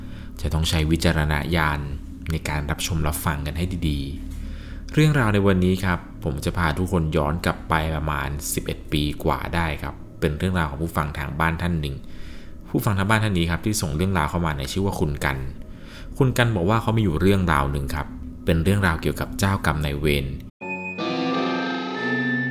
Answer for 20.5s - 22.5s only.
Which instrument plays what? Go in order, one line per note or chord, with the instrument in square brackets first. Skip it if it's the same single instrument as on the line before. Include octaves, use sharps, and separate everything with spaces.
[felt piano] F#2 A5 [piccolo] D#7
[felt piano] E3 F3 [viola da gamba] C4 [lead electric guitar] B4 D#5 [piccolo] D6
[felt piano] F#3 F4 [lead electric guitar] G#4 A4 [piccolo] G5
[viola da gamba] C3 B3 [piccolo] A6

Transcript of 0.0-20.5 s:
จะต้องใช้วิจารณญาณในการรับชมรับฟังกันให้ดีเรื่องราวในวันนี้ครับ ผมจะพาทุกคนย้อนกลับไปประมาณ 11 ปีกว่าได้ครับ เป็นเรื่องราวของผู้ฟังทางบ้านท่านหนึ่ง ผู้ฟังทางบ้านท่านนี้ครับที่ส่งเรื่องราวเข้ามาในชื่อว่าคุณกันคุณกันบอกว่าเขามีอยู่เรื่องราวหนึ่งครับเป็นเรื่องราวเกี่ยวกับเจ้ากรรมนายเวร